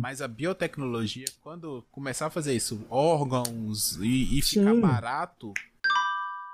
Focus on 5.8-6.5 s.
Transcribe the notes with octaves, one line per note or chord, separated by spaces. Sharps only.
G6
D6
B5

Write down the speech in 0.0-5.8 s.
Mas a biotecnologia, quando começar a fazer isso, órgãos e, e ficar barato,